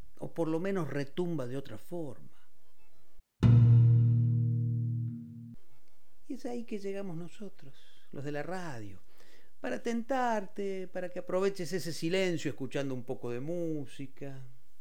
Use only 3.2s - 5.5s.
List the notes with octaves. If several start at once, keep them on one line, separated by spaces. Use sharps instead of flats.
A#2 D#3